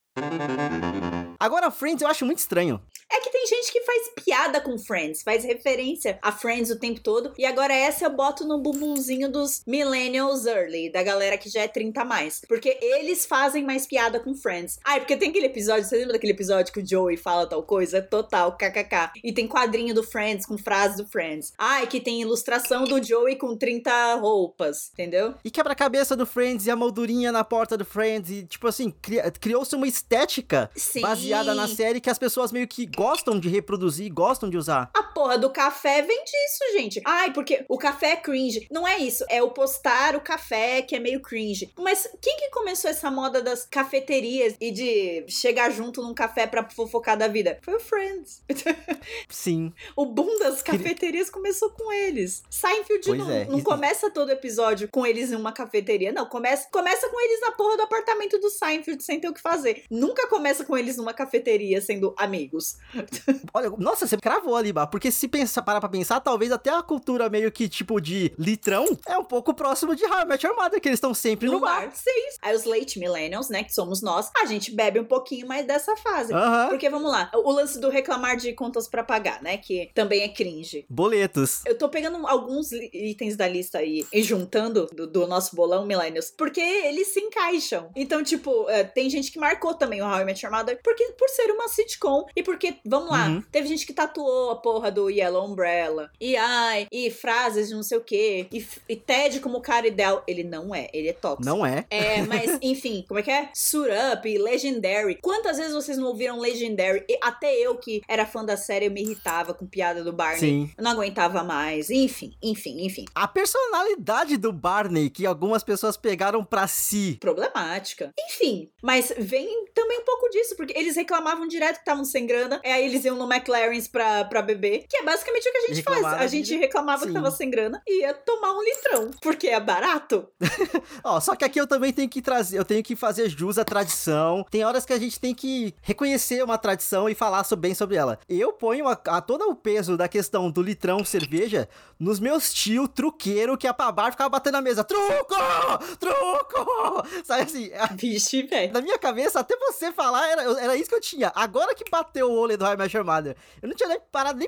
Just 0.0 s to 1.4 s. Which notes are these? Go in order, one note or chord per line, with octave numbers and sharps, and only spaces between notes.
C3
D3
E3
D3
C3
D3
E2
F2
G2
F2
F2